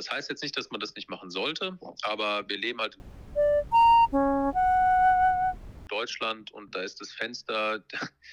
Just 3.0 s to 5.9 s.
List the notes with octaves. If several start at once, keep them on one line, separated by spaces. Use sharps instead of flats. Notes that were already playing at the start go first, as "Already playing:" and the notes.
D5
A#5
C#4
F#5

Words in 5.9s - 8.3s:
Deutschland und da ist das Fenster,